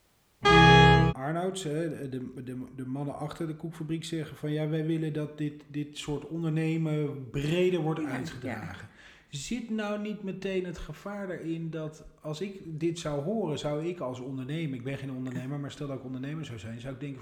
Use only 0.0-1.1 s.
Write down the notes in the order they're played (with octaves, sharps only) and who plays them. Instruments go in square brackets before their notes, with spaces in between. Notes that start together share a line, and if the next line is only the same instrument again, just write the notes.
[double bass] C2 [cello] E3 [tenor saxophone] G#4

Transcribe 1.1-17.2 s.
Arnoud, hè, de, de, de mannen achter de koekfabriek, zeggen van ja, wij willen dat dit, dit soort ondernemen breder wordt Ja, uitgedragen. Zit nou niet meteen het gevaar erin dat als ik dit zou horen, zou ik als ondernemer, ik ben geen ondernemer, maar stel dat ik ondernemer zou zijn, zou ik denken